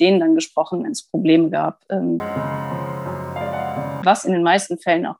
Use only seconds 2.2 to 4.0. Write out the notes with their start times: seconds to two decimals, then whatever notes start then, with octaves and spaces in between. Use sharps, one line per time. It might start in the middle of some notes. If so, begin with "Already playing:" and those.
Already playing: F#2 F3 G#3 F#5
2.36 C#3
2.71 F3
3.06 F#2
3.36 F5
3.41 G#3 D5
3.53 F#5
3.59 F5
3.76 C#3 D5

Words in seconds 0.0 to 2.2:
denen dann gesprochen, wenn es Probleme gab, ähm,